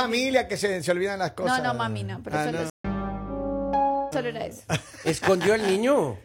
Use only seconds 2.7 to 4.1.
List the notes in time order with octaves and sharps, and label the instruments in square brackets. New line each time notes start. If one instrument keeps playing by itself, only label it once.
[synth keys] G#1 G3
[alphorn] C#4
[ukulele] G#5